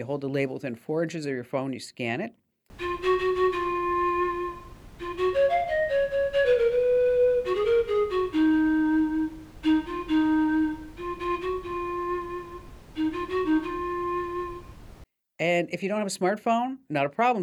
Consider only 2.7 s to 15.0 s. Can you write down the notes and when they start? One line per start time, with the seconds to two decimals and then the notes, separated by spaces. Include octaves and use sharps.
2.79 F4
3.02 F#4
3.18 F#4
3.34 F#4
3.52 F4
5.00 F4
5.17 F#4
5.33 C#5
5.49 F5
5.67 D#5
5.88 C#5
6.10 C#5
6.32 C#5
6.45 B4
6.57 A#4
6.70 B4
7.44 F#4
7.55 G#4
7.65 A#4
7.87 G#4
8.09 F#4
8.32 D#4
9.63 D#4
9.86 F4
10.08 D#4
10.97 F4
11.19 F4
11.41 F#4
11.62 F4
12.96 D#4
13.12 F4
13.29 F#4
13.45 D#4
13.62 F4